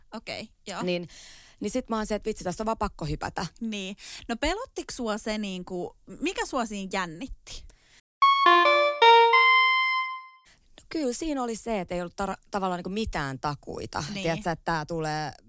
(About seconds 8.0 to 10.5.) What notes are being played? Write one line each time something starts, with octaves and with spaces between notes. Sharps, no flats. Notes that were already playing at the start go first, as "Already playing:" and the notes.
C#6
F4
D5
A#4
C6